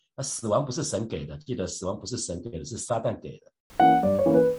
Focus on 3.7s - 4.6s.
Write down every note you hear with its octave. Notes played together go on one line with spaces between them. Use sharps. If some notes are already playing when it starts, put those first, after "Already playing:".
E3 A#3 C#4 F#5
G2 D5
C#5
E3 A#3 C#4
B4